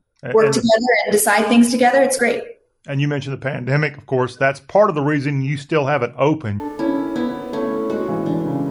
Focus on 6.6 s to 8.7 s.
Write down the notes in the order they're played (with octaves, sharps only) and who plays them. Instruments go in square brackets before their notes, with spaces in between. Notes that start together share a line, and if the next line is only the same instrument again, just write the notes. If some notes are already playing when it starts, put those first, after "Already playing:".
Already playing: [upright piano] D4 [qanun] A4
[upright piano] C#4 [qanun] E4
[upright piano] B3 [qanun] E4
[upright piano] A3 [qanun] C#4
[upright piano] G#3 [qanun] F#4
[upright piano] E3
[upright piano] D3 [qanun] D4
[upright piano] C#3